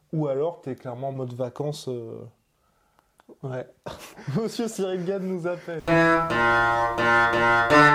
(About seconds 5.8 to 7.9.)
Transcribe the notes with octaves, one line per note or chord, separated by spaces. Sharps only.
E3
A#2
A#2
A#2
D3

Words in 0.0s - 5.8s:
ou alors tu es clairement en mode vacances. euh. Ouais. Monsieur Cyril Gann nous appelle.